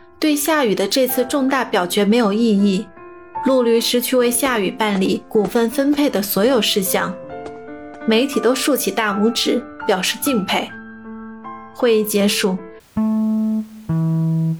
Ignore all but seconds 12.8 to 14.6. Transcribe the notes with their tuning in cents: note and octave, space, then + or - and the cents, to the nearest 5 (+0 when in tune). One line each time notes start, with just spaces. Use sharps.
A3 -15
E3 -30